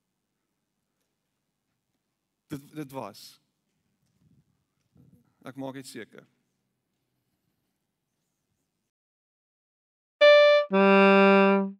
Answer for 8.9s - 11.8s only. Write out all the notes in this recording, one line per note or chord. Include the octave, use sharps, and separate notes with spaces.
D5
G3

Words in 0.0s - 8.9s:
Dit dit was. Ek maak dit seker.